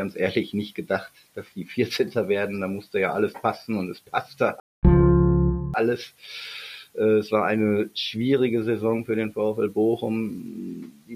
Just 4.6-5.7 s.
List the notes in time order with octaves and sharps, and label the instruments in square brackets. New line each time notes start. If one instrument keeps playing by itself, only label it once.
[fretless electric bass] C#2 F3